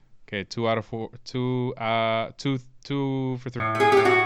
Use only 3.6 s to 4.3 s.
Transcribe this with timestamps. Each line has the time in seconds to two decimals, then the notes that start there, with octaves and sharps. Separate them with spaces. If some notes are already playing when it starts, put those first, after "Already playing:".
Already playing: A2
3.75 A3
3.80 G#4
3.92 A2 G4
4.05 F#4